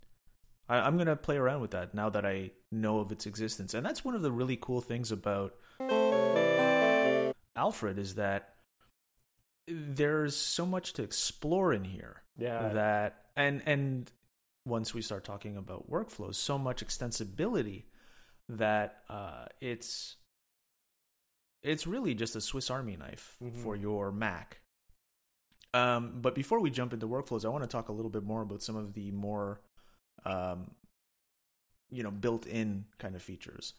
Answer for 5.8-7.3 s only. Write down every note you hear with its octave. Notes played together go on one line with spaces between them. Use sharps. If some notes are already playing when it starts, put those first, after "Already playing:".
Already playing: C4
A3 C5
C3 C#5
E3 D5
C4
A3
C3